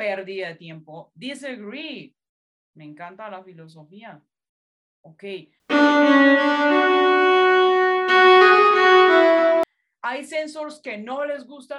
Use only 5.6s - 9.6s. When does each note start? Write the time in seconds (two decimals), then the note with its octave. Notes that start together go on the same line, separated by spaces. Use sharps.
5.70 D4
6.04 C#4
6.37 D4
6.71 F#4
8.08 F#4
8.41 G#4
8.75 F#4
9.09 E4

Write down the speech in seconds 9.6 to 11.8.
¿Hay sensors que no les gusta